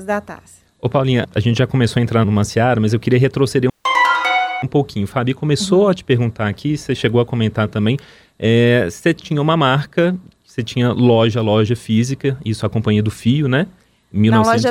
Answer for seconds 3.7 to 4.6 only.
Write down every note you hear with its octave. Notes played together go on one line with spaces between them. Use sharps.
C6
B5
F6
D#6
F#5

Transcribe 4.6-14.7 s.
um pouquinho. O Fabi começou a te perguntar aqui, você chegou a comentar também, é, você tinha uma marca, você tinha loja, loja física, isso a companhia do Fio, né? Em Na loja